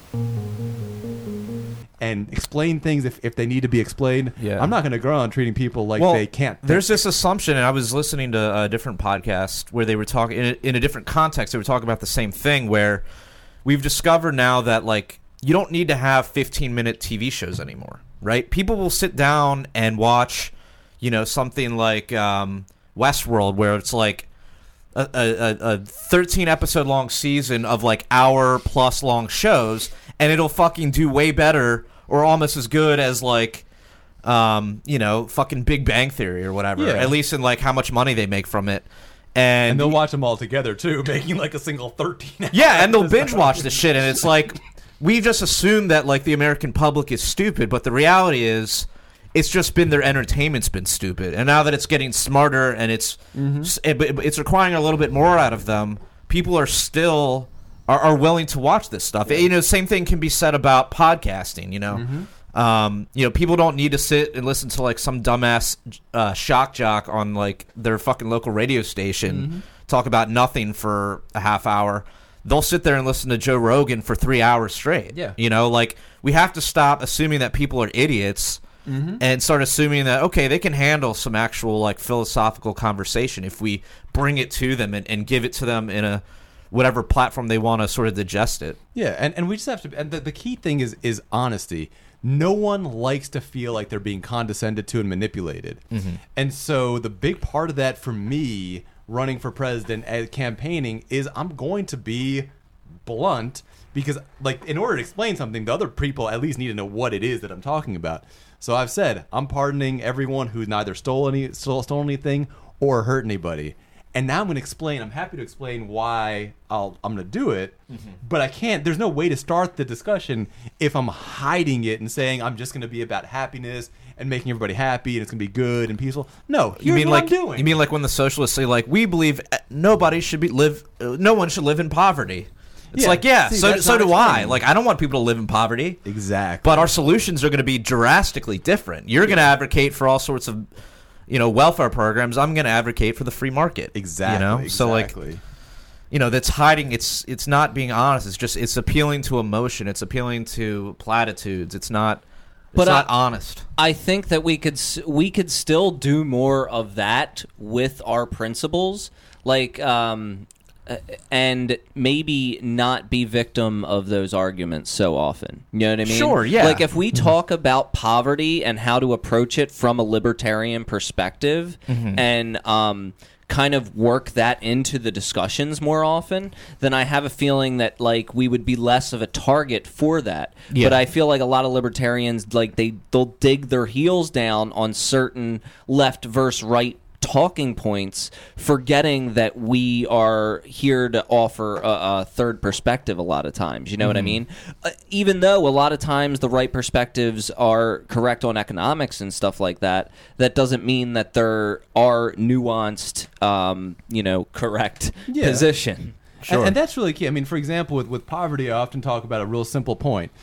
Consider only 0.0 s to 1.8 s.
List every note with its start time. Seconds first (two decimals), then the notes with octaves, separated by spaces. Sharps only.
0.14 A#2
0.37 G#2
0.59 A#2
0.81 G#2
1.04 A#2
1.26 G#2
1.48 A#2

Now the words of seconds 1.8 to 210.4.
And explain things if, if they need to be explained. Yeah. I'm not going to go on treating people like well, they can't. think. There's this assumption, and I was listening to a different podcast where they were talking in in a different context. They were talking about the same thing, where we've discovered now that like you don't need to have 15 minute TV shows anymore, right? People will sit down and watch, you know, something like um, Westworld, where it's like a, a, a 13 episode long season of like hour plus long shows and it'll fucking do way better or almost as good as like um you know fucking big bang theory or whatever Yeah. at least in like how much money they make from it and, and they'll watch them all together too, making like a single 13. yeah and they'll binge watch this shit and it's like we just assume that like the american public is stupid but the reality is it's just been their entertainment's been stupid. And now that it's getting smarter and it's s- it- it's requiring a little bit more out of them people are still are, are willing to watch this stuff. You know same thing can be said about podcasting you know? Um, you know, people don't need to sit and listen to like some dumbass uh, shock jock on like their fucking local radio station talk about nothing for a half hour. They'll sit there and listen to Joe Rogan for three hours straight. Yeah. You know, like we have to stop assuming that people are idiots mm-hmm. and start assuming that okay, they can handle some actual like philosophical conversation if we bring it to them and, and give it to them in a whatever platform they want to sort of digest it. Yeah, and, and we just have to. And the, the key thing is is honesty. No one likes to feel like they're being condescended to and manipulated. Mm-hmm. And so the big part of that for me, running for president and campaigning, is I'm going to be blunt because, like, in order to explain something, the other people at least need to know what it is that I'm talking about. So I've said I'm pardoning everyone who neither stole any stole, stole anything or hurt anybody. And now I'm going to explain. I'm happy to explain why I'll, I'm going to do it, mm-hmm. but I can't. There's no way to start the discussion if I'm hiding it and saying I'm just going to be about happiness and making everybody happy and it's going to be good and peaceful. No, here's You mean what like I'm doing. you mean like when the socialists say like we believe uh, nobody should be live uh, no one should live in poverty. It's Yeah, like yeah, see, so so do I. Like I don't want people to live in poverty. exactly? But our solutions are going to be drastically different. You're going to advocate for all sorts of you know welfare programs. I'm going to advocate for the free market. exactly. You know, so like you know that's hiding. It's it's not being honest. It's just it's appealing to emotion. It's appealing to platitudes. It's not. It's But I- not honest. I think that we could we could still do more of that with our principles, like um, uh, and maybe not be victim of those arguments so often. You know what I mean? Sure, yeah. Like if we talk about poverty and how to approach it from a libertarian perspective, and um, kind of work that into the discussions more often, then I have a feeling that like we would be less of a target for that. Yeah. But I feel like a lot of libertarians like they they'll dig their heels down on certain left versus right talking points forgetting that we are here to offer a, a third perspective a lot of times you know what i mean uh, even though a lot of times the right perspectives are correct on economics and stuff like that that doesn't mean that there are nuanced um, you know correct Yeah. position And, and that's really key. I mean, for example, with, with poverty, I often talk about a real simple point,